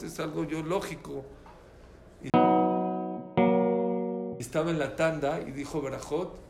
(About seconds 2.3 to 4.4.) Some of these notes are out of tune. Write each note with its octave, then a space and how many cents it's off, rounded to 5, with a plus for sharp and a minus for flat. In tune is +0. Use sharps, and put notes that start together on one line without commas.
F#3 +0 B3 +0 D#4 +35
F#3 +15 A#3 +30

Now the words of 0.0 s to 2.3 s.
es algo yo lógico. Y